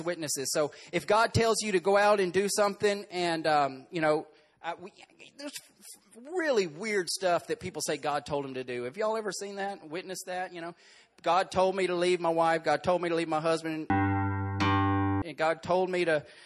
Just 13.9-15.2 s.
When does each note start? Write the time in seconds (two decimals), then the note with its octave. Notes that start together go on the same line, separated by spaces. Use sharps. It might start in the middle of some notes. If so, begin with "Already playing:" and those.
Already playing: G2
14.60 G2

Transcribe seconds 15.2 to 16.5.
and God told me to